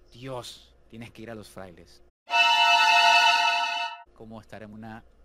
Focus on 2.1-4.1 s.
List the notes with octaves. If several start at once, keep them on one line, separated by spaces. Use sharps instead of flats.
F5 A5 A#5 E6 F#6